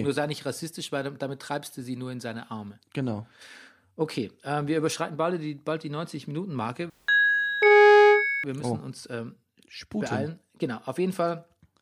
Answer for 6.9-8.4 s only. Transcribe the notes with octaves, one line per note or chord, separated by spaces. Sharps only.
G#6
G#4 C#7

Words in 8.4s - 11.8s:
Wir müssen Oh. uns ähm, Sputen. beeilen. Genau, auf jeden Fall.